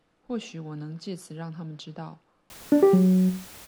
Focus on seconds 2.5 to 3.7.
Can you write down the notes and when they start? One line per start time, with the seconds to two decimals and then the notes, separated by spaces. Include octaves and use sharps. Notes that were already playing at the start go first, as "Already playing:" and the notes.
2.72 D4
2.83 G4
2.93 F#3